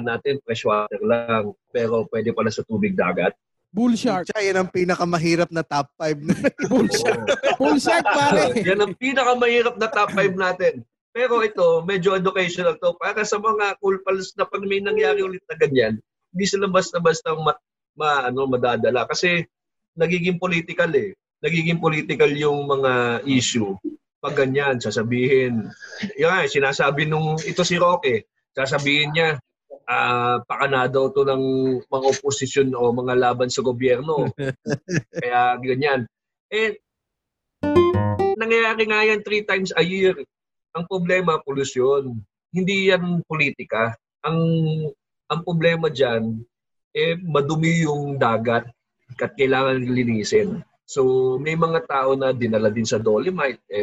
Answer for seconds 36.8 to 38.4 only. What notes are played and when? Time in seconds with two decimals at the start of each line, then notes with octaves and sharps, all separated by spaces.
37.63 D4
37.76 F4
37.93 G#2
38.19 G4